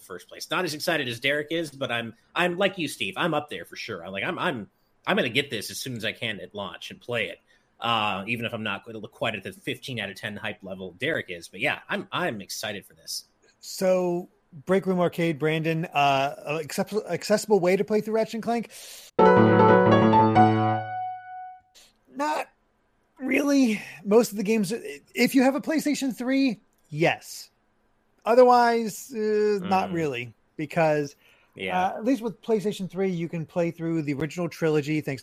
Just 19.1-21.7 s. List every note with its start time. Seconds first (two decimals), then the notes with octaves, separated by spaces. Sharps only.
19.19 F#3 A4
19.25 B4
19.36 A2
19.46 B4
19.52 F#3
19.59 A4
19.68 F#3 B4
19.86 A2
19.92 C#5
20.02 A2
20.13 A5
20.19 A2
20.35 A2 F#5